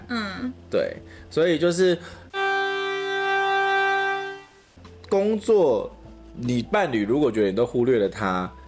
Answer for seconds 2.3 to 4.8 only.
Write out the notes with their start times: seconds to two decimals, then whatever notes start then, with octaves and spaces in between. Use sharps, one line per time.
2.35 D3 G4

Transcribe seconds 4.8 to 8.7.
工作，你伴侣如果觉得你都忽略了他